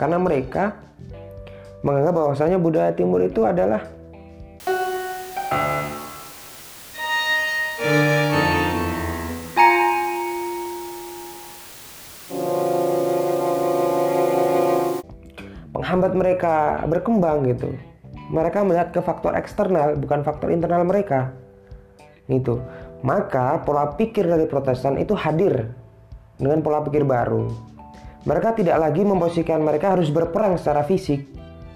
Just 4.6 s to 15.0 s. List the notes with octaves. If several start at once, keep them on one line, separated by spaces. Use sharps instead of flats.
F#4
G5
D2
D#5 A#5
D3 A#4 D5 G#5
F2 D#4 A4 C#6
E2
F4 G#5 A#5 C#7
B2 D3 F3 C#4 F#4